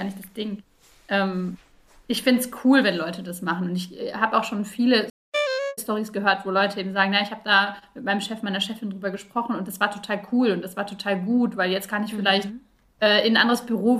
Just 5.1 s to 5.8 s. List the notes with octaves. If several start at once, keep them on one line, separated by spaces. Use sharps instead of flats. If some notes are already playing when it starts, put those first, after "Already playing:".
D5
C5
C#5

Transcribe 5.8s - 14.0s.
Stories gehört, wo Leute eben sagen, na, ich habe da mit meinem Chef, meiner Chefin drüber gesprochen und das war total cool und das war total gut, weil jetzt kann ich mhm. vielleicht äh, in ein anderes Büro,